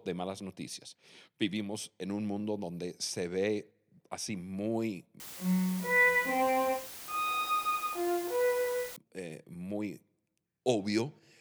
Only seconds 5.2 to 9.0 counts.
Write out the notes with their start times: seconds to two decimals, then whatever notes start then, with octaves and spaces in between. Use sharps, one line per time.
5.39 F#3
5.83 B4
6.29 C4
7.10 D#6
7.96 F4
8.30 B4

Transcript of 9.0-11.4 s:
eh, muy obvio